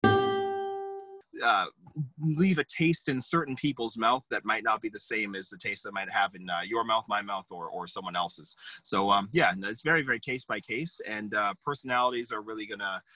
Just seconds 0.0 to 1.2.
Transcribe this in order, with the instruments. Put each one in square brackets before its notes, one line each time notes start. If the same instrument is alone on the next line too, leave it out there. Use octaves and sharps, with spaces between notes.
[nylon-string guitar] G4